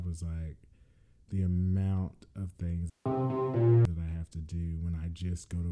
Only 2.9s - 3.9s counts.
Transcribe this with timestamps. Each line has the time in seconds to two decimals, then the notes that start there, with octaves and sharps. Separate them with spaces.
3.06 C3
3.30 C3
3.53 A#2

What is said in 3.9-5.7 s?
that I have to do when I just go to